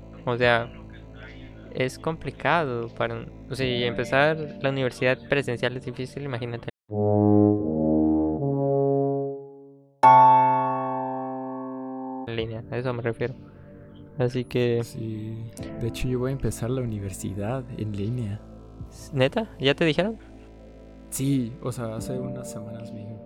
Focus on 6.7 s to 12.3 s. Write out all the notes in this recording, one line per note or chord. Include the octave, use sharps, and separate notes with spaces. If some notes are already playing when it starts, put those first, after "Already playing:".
G#2
D#2
C#3
C3 A5 C#6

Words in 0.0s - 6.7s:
O sea, es complicado para o sea, empezar la universidad presencial es difícil, imagínate